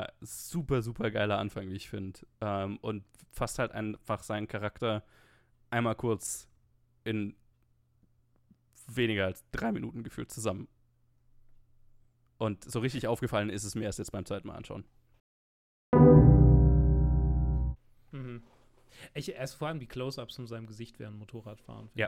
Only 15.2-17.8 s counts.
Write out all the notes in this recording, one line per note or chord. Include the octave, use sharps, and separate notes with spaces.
D#2 D3 B3 G4
B1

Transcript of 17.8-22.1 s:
Mhm. Ich, erst vor allem die Close-Ups von seinem Gesicht während Motorradfahren finde Ja.